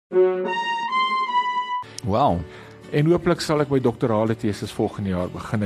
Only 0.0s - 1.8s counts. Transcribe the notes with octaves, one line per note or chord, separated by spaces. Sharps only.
F#3
A#5
C6
B5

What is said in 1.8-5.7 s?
Wow. En hooplik sal ek my doktorale tesis volgende jaar begin.